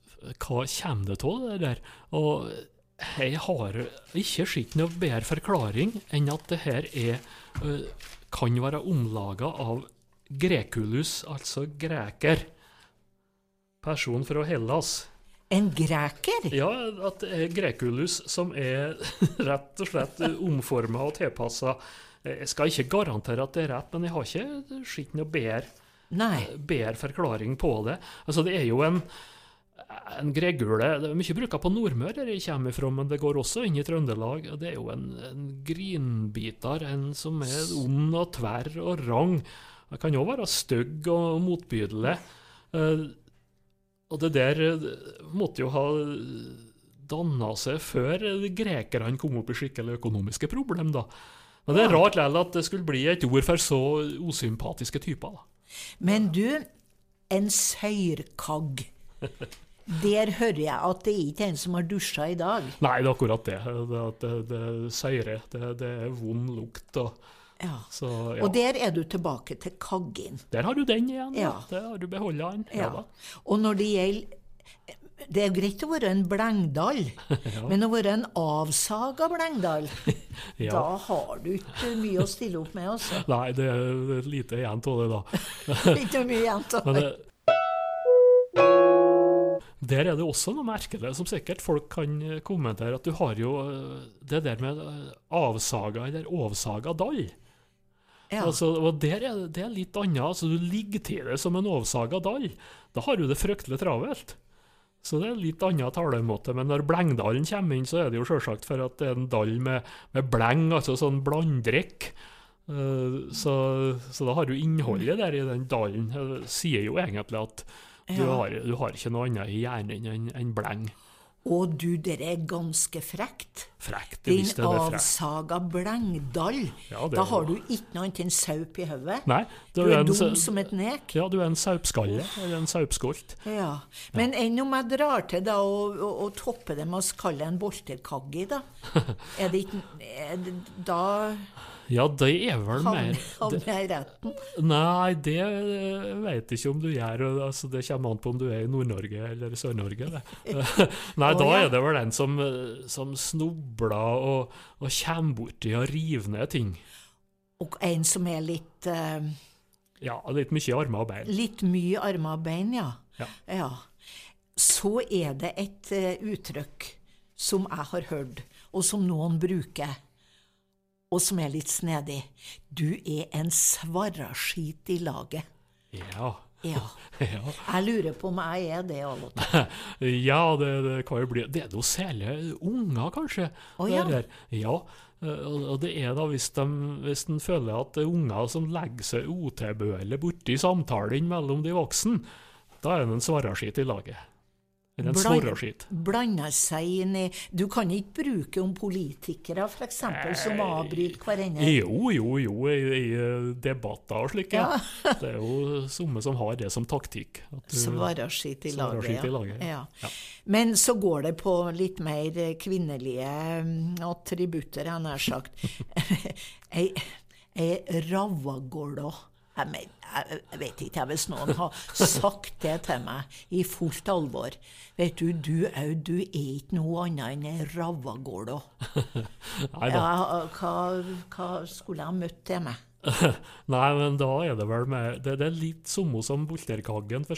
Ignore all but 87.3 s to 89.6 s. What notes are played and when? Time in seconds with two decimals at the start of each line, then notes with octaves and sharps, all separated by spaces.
87.48 E5 F#5
88.06 B4
88.56 E3 F4 C#5 G#5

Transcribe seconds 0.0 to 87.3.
Hva kommer det av, det der? Og jeg har ikke sett noe bedre forklaring enn at det her er kan være omlaga av Grekulus, altså greker. Person fra Hellas. En greker? Ja, at det er Grekulus som er rett og slett omforma og tilpassa. Jeg skal ikke garantere at det er rett, men jeg har ikke sett noe bedre bedre forklaring på det. Altså, det er jo en En gregule det er mye bruka på Nordmøre, der jeg kommer fra, men det går også inn i Trøndelag. og Det er jo en, en grinbiter, en som er ond og tverr og rang. Den kan òg være stygg og motbydelig. Eh, og det der eh, måtte jo ha danna seg før grekerne kom opp i skikkelig økonomiske problem, da. Men det er rart likevel at det skulle bli et ord for så usympatiske typer, da. Men du, en søyrkagg. Der hører jeg at det ikke er en som har dusja i dag. Nei, det er akkurat det. Det, det, det søyrer. Det, det er vond lukt. Og, Ja. så, ja. Og der er du tilbake til kaggin. Der har du den igjen. Ja. Ja. Der har du beholda den. Ja. Ja. Og når det gjelder Det er greit å være en blengdal, men å være en avsaga blengdal, Ja. da har du ikke mye å stille opp med, altså. Nei, det er lite igjen av det, da. Ikke mye igjen Men det,